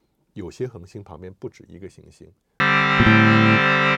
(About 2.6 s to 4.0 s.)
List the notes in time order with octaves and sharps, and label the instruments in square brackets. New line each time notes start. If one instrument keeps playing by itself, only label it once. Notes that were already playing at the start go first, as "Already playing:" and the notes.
Already playing: [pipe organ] D3 G3 C4 G4 C5
[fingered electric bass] A#2
A2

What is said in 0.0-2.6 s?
有些恒星旁边不止一个行星，